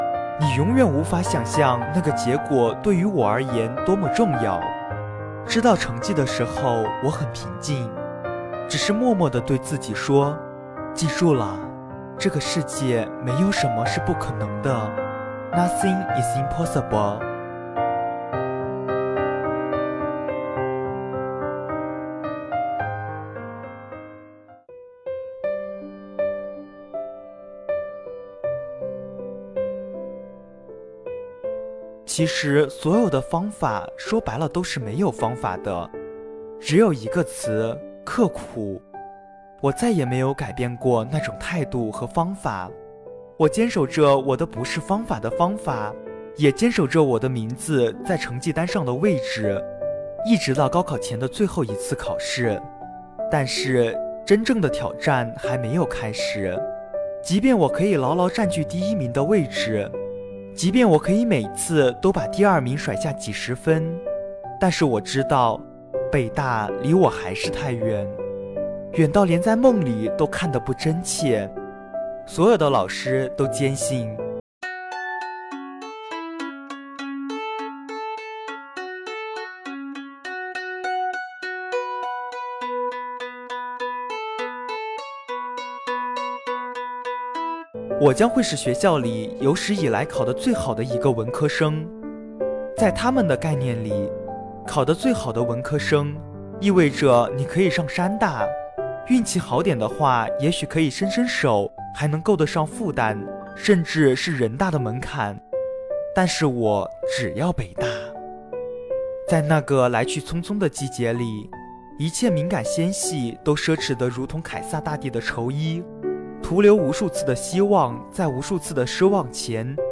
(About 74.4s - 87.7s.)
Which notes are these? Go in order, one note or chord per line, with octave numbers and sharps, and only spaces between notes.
F#4
A5
F#4
C#4
A4
E4
C#4
C#4
C#4
A4
C#4
A4
A4
C#4
F#4
A4
F#4
C#4
C#4
F#4
F#4
F#5
F#5
F#4
B4
F#5
B4
B3
B3
B3
B3
B3
A4
B3
A4
C#5
B3
C#5
B3
C#5
B3
B3
B3
E4